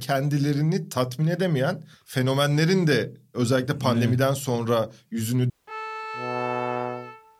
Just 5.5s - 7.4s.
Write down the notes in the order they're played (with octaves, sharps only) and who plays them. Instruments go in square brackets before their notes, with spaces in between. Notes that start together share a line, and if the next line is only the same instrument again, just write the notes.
[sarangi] A4
[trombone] B2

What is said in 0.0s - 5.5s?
kendilerini tatmin edemeyen fenomenlerin de özellikle pandemiden sonra yüzünü